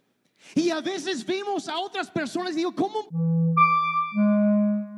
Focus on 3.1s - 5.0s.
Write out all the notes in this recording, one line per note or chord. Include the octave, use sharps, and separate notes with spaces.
E3
D6
G#3